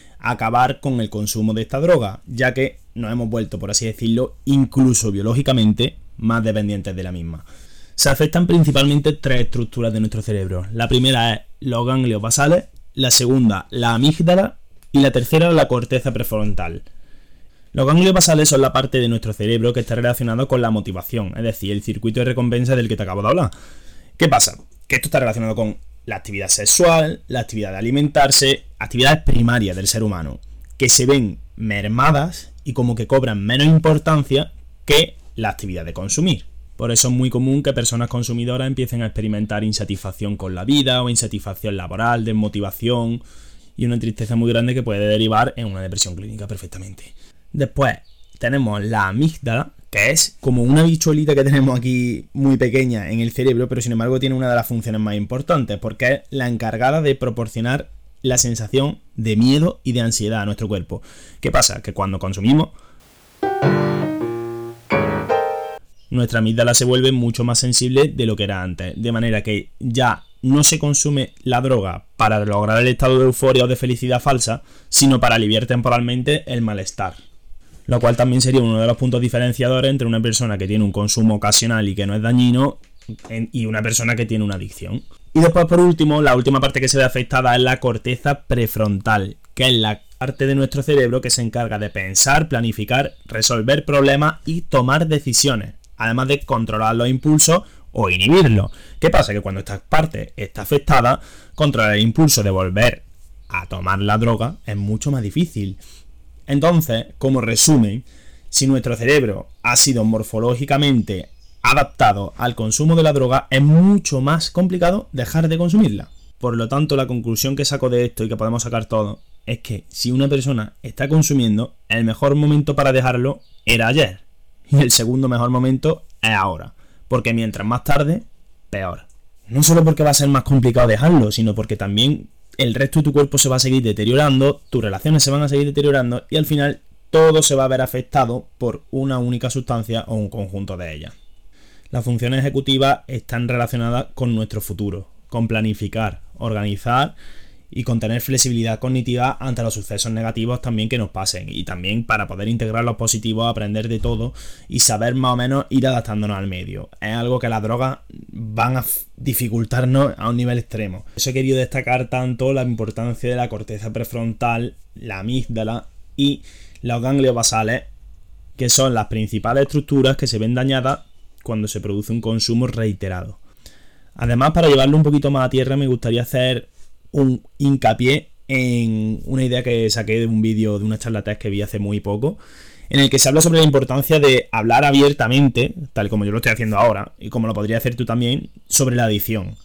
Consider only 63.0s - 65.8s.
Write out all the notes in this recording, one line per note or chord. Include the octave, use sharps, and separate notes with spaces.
F#4 G4
G2 A#2 D3
D#4
A#2
D#1 G#2 C#5 C#7 D7
A4 A#4 C5 D#5 G5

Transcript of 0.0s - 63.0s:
acabar con el consumo de esta droga, ya que nos hemos vuelto, por así decirlo, incluso biológicamente, más dependientes de la misma. Se afectan principalmente tres estructuras de nuestro cerebro. La primera es los ganglios basales, la segunda la amígdala y la tercera la corteza prefrontal. Los ganglios basales son la parte de nuestro cerebro que está relacionado con la motivación, es decir, el circuito de recompensa del que te acabo de hablar. ¿Qué pasa? Que esto está relacionado con la actividad sexual, la actividad de alimentarse, actividades primarias del ser humano, que se ven mermadas y como que cobran menos importancia que la actividad de consumir. Por eso es muy común que personas consumidoras empiecen a experimentar insatisfacción con la vida o insatisfacción laboral, desmotivación y una tristeza muy grande que puede derivar en una depresión clínica perfectamente. Después tenemos la amígdala, que es como una bichuelita que tenemos aquí muy pequeña en el cerebro, pero sin embargo tiene una de las funciones más importantes, porque es la encargada de proporcionar la sensación de miedo y de ansiedad a nuestro cuerpo. ¿Qué pasa? Que cuando consumimos,